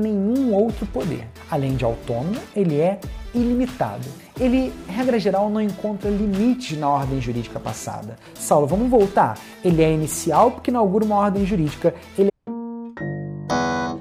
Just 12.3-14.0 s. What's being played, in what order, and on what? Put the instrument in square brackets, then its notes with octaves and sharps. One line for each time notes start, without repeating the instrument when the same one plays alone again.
[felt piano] A#3
G1 A#6
[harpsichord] E2 [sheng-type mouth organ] B4